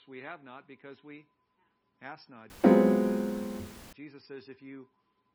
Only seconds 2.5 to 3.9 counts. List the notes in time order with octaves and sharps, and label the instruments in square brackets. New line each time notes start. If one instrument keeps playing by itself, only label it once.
[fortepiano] F#3 G#3 B3 C4 F4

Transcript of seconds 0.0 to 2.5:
We have not because we ask not.